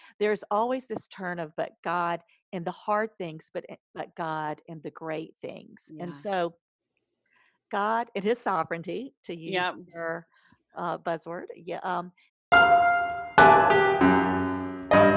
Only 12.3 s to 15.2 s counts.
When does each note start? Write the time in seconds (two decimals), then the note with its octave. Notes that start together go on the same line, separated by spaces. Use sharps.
12.52 F5 F6
13.38 E5 G#5 A5 D6 F#6
13.70 G4
14.01 F#2
14.91 G2 D#5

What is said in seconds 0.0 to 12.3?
there's always this turn of but god in the hard things but eh, but god in the great things and so god in his sovereignty to use Yep. your uh, buzzword yeah um